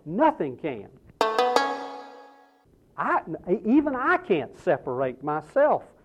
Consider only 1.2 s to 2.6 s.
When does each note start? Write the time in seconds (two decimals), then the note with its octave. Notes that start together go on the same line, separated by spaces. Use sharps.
1.21 A3
1.38 B3
1.56 C#4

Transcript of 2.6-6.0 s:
I, even I can't separate myself